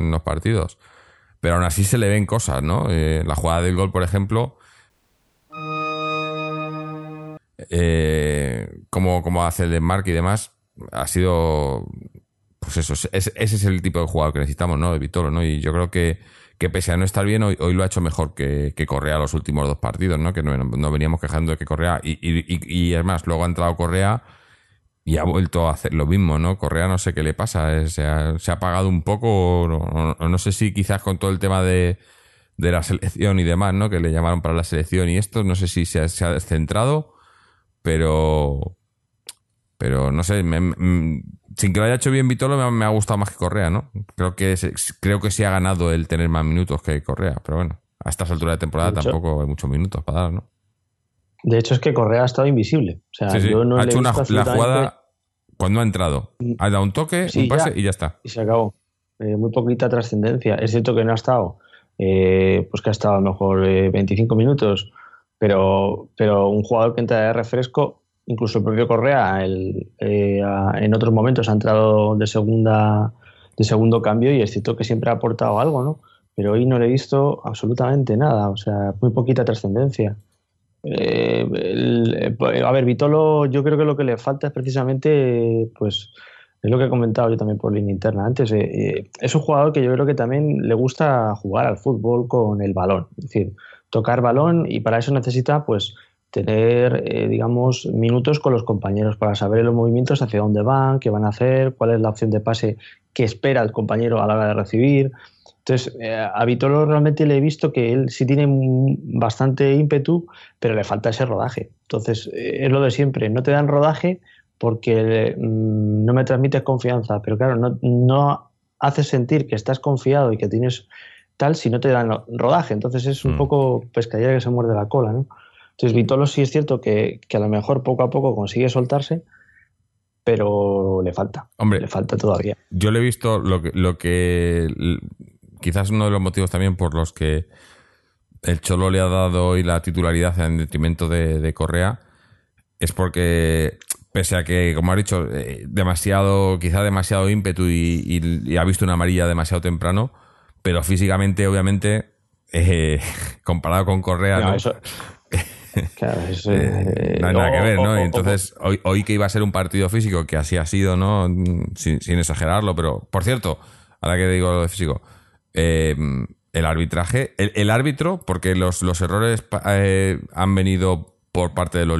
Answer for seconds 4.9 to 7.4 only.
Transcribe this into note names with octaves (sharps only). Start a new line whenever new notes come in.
D#3 D#6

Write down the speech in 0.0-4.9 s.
En los partidos pero aún así se le ven cosas, ¿no? Eh, la jugada del gol, por ejemplo,